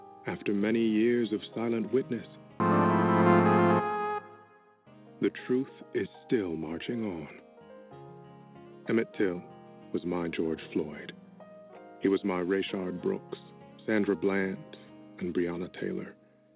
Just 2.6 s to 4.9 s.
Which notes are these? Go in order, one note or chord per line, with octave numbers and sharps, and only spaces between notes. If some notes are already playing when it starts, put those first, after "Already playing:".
Already playing: G#2 F3 A3 C4
D4
E4
E4
F4
G#4
F4
G#4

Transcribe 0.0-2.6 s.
after many years of silent witness,